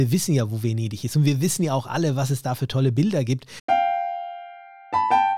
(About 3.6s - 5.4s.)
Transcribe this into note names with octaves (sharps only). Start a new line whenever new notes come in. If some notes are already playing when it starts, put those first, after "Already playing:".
F5 G5
A5 B5
G5 A5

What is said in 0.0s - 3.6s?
Wir wissen ja, wo Venedig ist. Und wir wissen ja auch alle, was es da für tolle Bilder gibt.